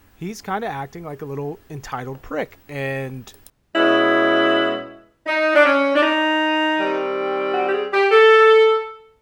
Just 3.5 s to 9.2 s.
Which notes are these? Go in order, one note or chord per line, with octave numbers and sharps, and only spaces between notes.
B2 G#3 C#4 E4
D#4
D4
C#4
D4
D#4
D#3 G3 C4
F#4
G4
G#4
G4
A4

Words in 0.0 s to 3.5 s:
he's kind of acting like a little entitled prick, and